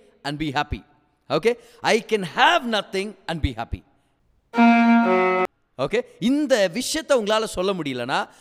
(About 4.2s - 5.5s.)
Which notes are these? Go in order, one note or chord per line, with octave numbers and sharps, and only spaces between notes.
A#3
F#3